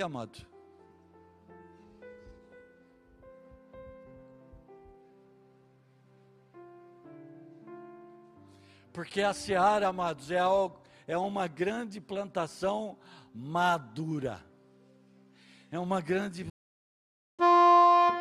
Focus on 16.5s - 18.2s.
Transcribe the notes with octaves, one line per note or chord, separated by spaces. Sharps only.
F4